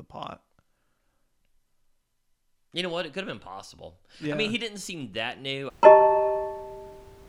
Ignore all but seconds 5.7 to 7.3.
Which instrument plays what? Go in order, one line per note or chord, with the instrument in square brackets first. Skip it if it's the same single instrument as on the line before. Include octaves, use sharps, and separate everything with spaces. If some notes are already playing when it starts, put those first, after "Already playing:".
[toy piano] G4 D#5 A5 A#5